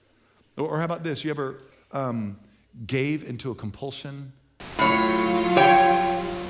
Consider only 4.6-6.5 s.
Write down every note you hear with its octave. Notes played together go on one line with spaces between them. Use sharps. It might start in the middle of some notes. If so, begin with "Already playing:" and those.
A2 F#3 F4 C#5
G4 C#5 G5